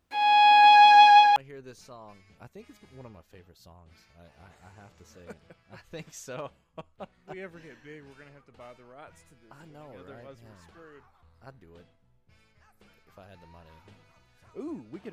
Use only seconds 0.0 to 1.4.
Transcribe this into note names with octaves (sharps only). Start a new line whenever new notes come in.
G#5